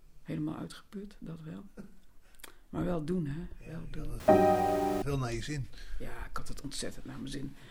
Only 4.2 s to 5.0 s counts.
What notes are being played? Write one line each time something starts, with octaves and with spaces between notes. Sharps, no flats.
G2 F#3 D#5 G5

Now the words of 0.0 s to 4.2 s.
helemaal uitgeput, dat wel. Maar wel doen, hè? Ja, wel doen.